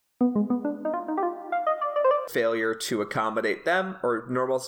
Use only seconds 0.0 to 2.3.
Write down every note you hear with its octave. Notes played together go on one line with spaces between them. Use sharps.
B3
G#3
B3
D4
D#4
F4
D#4
G4
F4
F5
D#5
D5
D5
C5
D5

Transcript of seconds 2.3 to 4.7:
failure to accommodate them or normal's